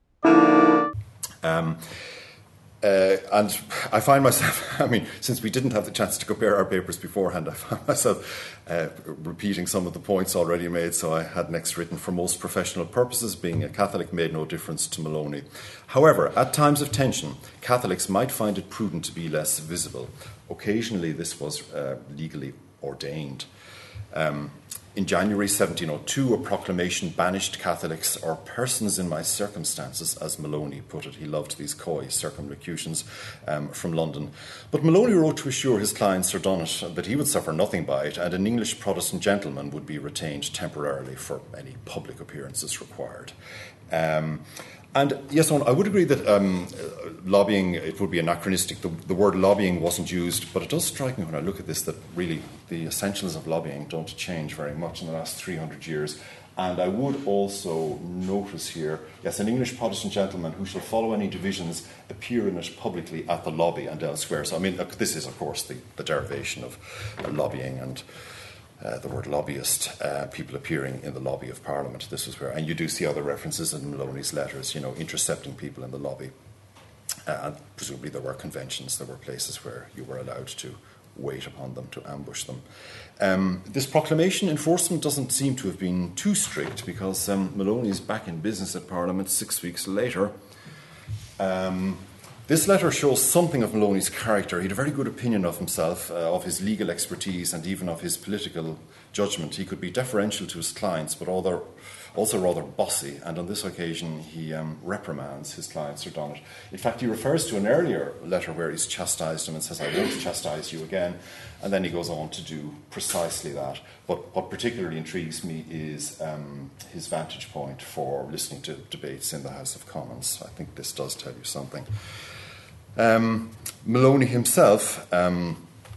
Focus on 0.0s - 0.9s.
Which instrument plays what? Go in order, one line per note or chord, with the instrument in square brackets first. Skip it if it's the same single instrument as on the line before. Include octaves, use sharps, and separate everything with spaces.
[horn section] D3 F3 A#3 [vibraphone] D#4 A#4 A5 [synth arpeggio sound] E4 [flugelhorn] D5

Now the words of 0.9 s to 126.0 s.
Um, uh, and I find myself, I mean, since we didn't have the chance to compare our papers beforehand, I find myself uh, repeating some of the points already made. So I had next written for most professional purposes, being a Catholic made no difference to Maloney. However, at times of tension, Catholics might find it prudent to be less visible. Occasionally, this was uh, legally ordained. Um, in January 1702, a proclamation banished Catholics or persons in my circumstances, as Maloney put it. He loved these coy circumlocutions um, from London. But Maloney wrote to assure his client Sir Donat that he would suffer nothing by it, and an English Protestant gentleman would be retained temporarily for any public appearances required. Um, and yes, I would agree that um, lobbying, it would be anachronistic. The, the, word lobbying wasn't used, but it does strike me when I look at this that really the essentials of lobbying don't change very much in the last 300 years. And I would also notice here yes, an English Protestant gentleman who shall follow any divisions appear in it publicly at the lobby and elsewhere. So, I mean, this is, of course, the, the derivation of uh, lobbying and. Uh, the word lobbyist, uh, people appearing in the lobby of Parliament. This was where, and you do see other references in Maloney's letters, you know, intercepting people in the lobby. Uh, and presumably there were conventions, there were places where you were allowed to wait upon them, to ambush them. Um, this proclamation enforcement doesn't seem to have been too strict because um, Maloney is back in business at Parliament six weeks later. Um, this letter shows something of Maloney's character. He had a very good opinion of himself, uh, of his legal expertise, and even of his political judgment. He could be deferential to his clients, but also rather bossy, and on this occasion he um, reprimands his client Sir Donat. In fact, he refers to an earlier letter where he's chastised him and says, I won't chastise you again, and then he goes on to do precisely that. But what particularly intrigues me is um, his vantage point for listening to debates in the House of Commons. I think this does tell you something. Um, Maloney himself um,